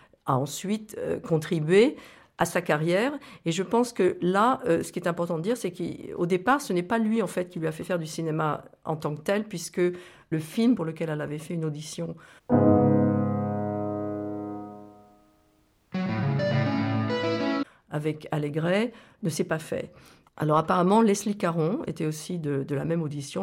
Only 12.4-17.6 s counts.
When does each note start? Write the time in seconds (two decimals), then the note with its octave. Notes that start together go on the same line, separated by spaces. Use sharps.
12.49 G#2 C#3 B3
15.94 F#3
16.09 A2
16.22 C#3
16.39 D5
16.51 A2
16.66 C#4
16.78 A2
17.10 B4
17.23 E4
17.40 C#4